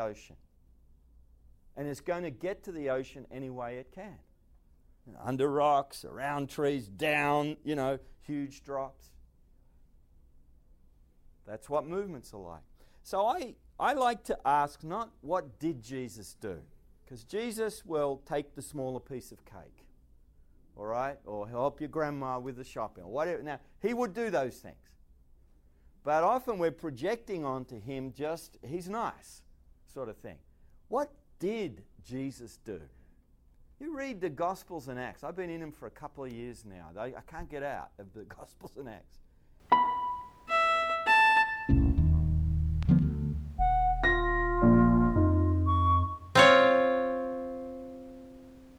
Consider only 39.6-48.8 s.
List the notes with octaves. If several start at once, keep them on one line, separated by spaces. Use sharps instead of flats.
B5
E5
A5
E1 C2 A2 C#4
D1 D#2
D#2 D3 F3 B3
D2
D#1 F#5
F4 A#6
A#1 A#2 D5
F2 D#4
C#6
C4 F4 C#5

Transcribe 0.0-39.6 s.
ocean. And it's going to get to the ocean any way it can. Under rocks, around trees, down, you know, huge drops. That's what movements are like. So I, I like to ask not what did Jesus do? Because Jesus will take the smaller piece of cake, all right? Or help your grandma with the shopping, or whatever. Now, he would do those things. But often we're projecting onto him just, he's nice, sort of thing. What did Jesus do? You read the Gospels and Acts. I've been in them for a couple of years now. I can't get out of the Gospels and Acts.